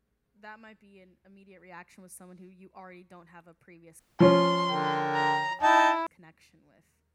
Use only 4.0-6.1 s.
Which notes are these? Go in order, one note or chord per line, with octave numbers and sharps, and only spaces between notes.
F3 C#4 C6
D3 A#4 G5
A#5
D#4 E4 G5 A5